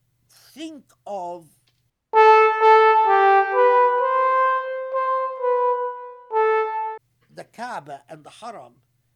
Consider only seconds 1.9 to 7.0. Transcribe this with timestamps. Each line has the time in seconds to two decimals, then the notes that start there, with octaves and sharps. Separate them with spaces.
2.14 A4
2.61 A4
3.07 G4
3.54 B4
4.01 C5
4.93 C5
5.40 B4
6.33 A4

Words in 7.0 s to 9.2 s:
the Kaaba and the Haram